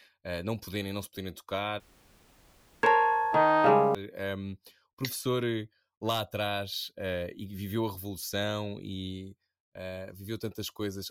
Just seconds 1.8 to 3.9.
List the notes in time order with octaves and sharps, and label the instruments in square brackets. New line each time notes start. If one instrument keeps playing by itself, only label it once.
[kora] A#4 C5 C#5 [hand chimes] A5 G#6
[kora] D#3 [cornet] D#4
[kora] C#3 G3 G#3